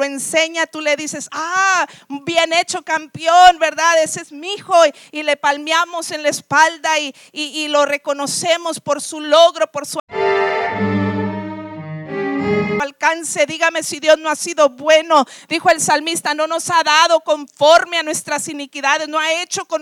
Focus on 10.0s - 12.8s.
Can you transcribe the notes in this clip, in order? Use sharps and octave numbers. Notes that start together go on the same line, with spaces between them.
G4 A4 B4 D#5 F5
G#2 G3 G#3 D4 A4
D#4
D#3
G#3 C#4 G4
E2 A2 D#3 G3 G#4